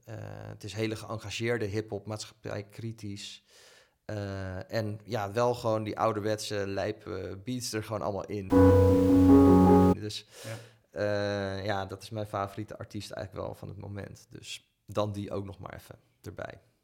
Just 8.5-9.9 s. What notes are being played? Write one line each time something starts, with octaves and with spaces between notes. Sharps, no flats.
F#2 B4
F#2
F#2
F#2
C#4 G#4
F#3
C#4 G#4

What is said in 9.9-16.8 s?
Dus ja. Uh, ja, dat is mijn favoriete artiest eigenlijk wel van het moment. Dus dan die ook nog maar even erbij.